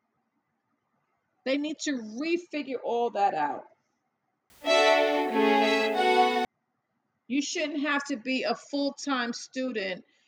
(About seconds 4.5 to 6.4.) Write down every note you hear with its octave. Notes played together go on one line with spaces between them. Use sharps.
D4 F#4 A4 E5
A3 C#4 G#4
E5
B3 F#4 A4 F#5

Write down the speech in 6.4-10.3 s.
You shouldn't have to be a full-time student